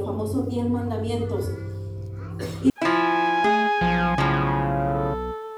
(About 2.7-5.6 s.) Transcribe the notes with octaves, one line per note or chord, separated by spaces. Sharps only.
F3 E4 G#5
A3 G#4
B1 F3
A2 C#3 F3
A4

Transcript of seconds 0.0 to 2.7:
famosos diez mandamientos. Y